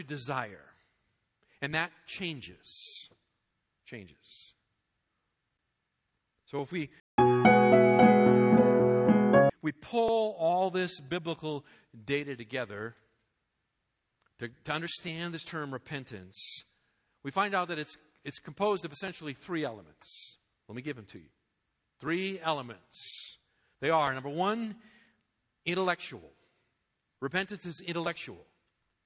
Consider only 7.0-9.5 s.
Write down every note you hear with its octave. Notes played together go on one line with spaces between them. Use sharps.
B2 G#5
G#3 B3 F#5
B2 E5
G#3 B3 F#5
B2
G#3 B3
B2
G#3 B3
C#3 C#5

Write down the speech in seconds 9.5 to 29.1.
we pull all this biblical data together to, to understand this term repentance, we find out that it's, it's composed of essentially three elements. Let me give them to you. Three elements. They are number one, intellectual. Repentance is intellectual.